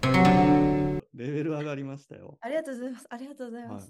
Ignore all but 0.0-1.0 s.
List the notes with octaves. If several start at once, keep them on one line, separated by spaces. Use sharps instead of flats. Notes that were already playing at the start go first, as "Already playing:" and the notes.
C3
F#3
D3